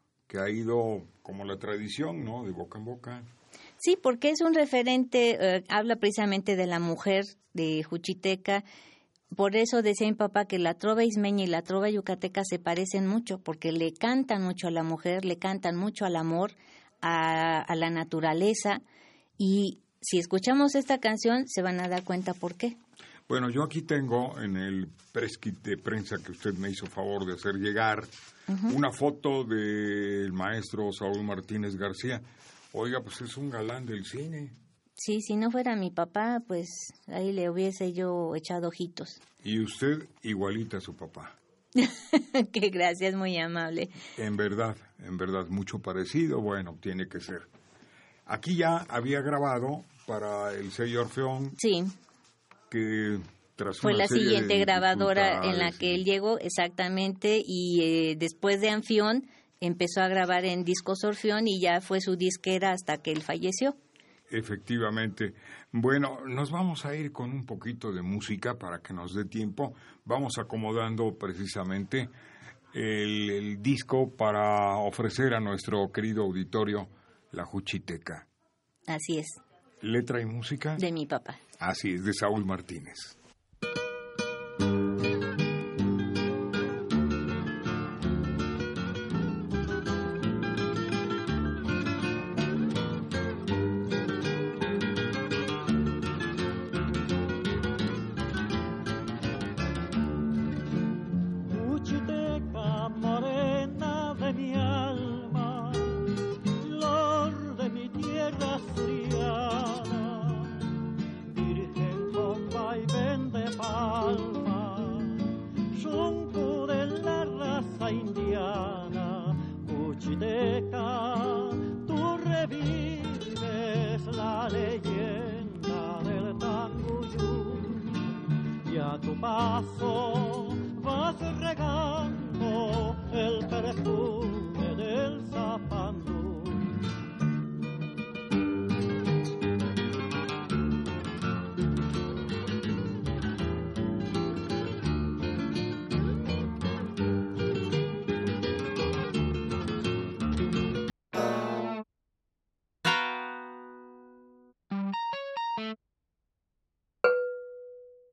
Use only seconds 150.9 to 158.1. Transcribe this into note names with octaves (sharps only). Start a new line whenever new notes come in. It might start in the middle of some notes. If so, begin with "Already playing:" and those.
A#2 F#3 G#3 A3
B3 F#4 F5 G5 A#5
G3
A#5
C#5
A#5
A3
B4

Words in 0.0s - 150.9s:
que ha ido como la tradición, ¿no? De boca en boca. Sí, porque es un referente, eh, habla precisamente de la mujer de Juchiteca. Por eso decía mi papá que la trova ismeña y la trova yucateca se parecen mucho, porque le cantan mucho a la mujer, le cantan mucho al amor, a, a la naturaleza. Y si escuchamos esta canción, se van a dar cuenta por qué. Bueno, yo aquí tengo en el presquit de prensa que usted me hizo favor de hacer llegar una foto del maestro Saúl Martínez García. Oiga, pues es un galán del cine. Sí, si no fuera mi papá, pues ahí le hubiese yo echado ojitos. Y usted igualita a su papá. Qué gracias, muy amable. En verdad, en verdad, mucho parecido, bueno, tiene que ser. Aquí ya había grabado para el sello Orfeón. Sí que fue la siguiente grabadora en la que él llegó exactamente y eh, después de Anfión empezó a grabar en Discos Orfeón y ya fue su disquera hasta que él falleció. Efectivamente. Bueno, nos vamos a ir con un poquito de música para que nos dé tiempo. Vamos acomodando precisamente el, el disco para ofrecer a nuestro querido auditorio la Juchiteca. Así es. Letra y música. De mi papá. Así es, de Saúl Martínez. indiana, cuchiteca, tú revives la leyenda del tanguyú y a tu paso vas regando el perfume del zapando